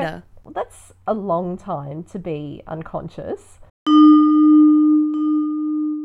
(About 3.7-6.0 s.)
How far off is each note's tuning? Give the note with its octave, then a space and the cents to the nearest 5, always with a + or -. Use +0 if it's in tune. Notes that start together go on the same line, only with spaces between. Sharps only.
D#4 -40
D#4 -40